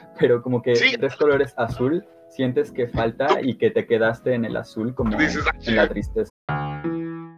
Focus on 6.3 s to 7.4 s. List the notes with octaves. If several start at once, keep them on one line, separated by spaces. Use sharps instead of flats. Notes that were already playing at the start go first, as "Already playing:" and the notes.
D2
E3